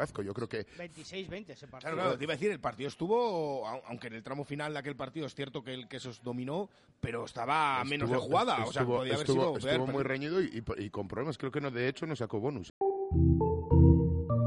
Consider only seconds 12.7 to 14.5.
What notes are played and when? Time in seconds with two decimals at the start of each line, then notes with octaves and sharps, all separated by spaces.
12.81 G4
13.11 E2 C3 E3
13.41 A4
13.71 E2 C3 E3 A#4
14.30 A#2 D5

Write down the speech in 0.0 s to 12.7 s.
Vasco. Yo creo que 26-20 ese partido. Claro, claro, te iba a decir, el partido estuvo, au- aunque en el tramo final de aquel partido es cierto que el Quesos dominó, pero estaba a menos de Estuvo- jugada, o sea, estuvo- podía haber estuvo- sido... estuvo muy reñido y, y- y con problemas. Creo que no, de hecho no sacó bonus.